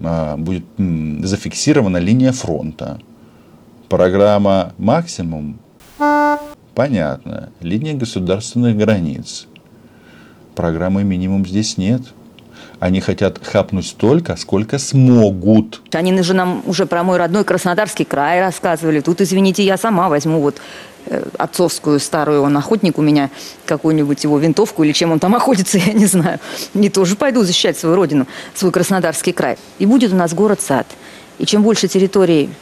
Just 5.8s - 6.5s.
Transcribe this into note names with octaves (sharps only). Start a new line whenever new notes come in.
D4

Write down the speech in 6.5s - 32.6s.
Понятно. Линия государственных границ. Программы минимум здесь нет. Они хотят хапнуть столько, сколько смогут. Они же нам уже про мой родной Краснодарский край рассказывали. Тут, извините, я сама возьму вот э, отцовскую старую, он охотник у меня, какую-нибудь его винтовку или чем он там охотится, я не знаю. Не тоже пойду защищать свою родину, свой Краснодарский край. И будет у нас город-сад– и чем больше территорий